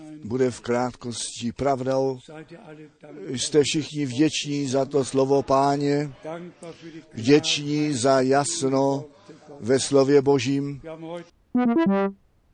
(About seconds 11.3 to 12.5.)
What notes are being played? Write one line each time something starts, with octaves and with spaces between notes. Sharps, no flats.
B3
A#3
E4
G3